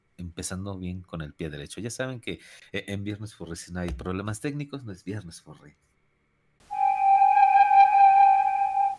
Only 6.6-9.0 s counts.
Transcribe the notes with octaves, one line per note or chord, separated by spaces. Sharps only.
G5 G#5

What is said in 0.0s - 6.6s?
empezando bien con el pie derecho. Ya saben que eh, en Viernes Furry si no hay problemas técnicos, no es Viernes Furry.